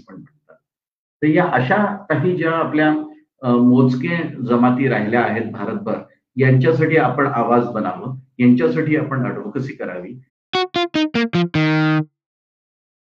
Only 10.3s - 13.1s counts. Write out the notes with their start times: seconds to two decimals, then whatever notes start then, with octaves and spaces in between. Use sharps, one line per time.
10.55 F#4
10.76 F4
10.95 D#4
11.15 A#3
11.35 F3
11.55 D#3